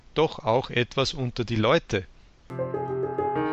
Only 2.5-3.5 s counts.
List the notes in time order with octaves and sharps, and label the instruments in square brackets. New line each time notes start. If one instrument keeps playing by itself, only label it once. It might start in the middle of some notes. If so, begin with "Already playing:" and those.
Already playing: [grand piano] C3 F3 C4
[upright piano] C5
G#4
G4
G#4
G#4
[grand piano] D#3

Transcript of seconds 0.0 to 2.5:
doch auch etwas unter die Leute.